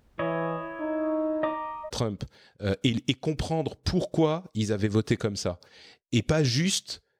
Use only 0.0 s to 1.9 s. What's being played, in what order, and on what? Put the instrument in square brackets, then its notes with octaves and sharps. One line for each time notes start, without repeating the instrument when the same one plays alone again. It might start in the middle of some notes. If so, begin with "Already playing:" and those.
[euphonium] E3 [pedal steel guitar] E4 C#5 D#5
[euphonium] D#4
[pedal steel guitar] D#5 A#5 D6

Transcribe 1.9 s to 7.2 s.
Trump, euh, et, comprendre pourquoi ils avaient voté comme ça. Et pas juste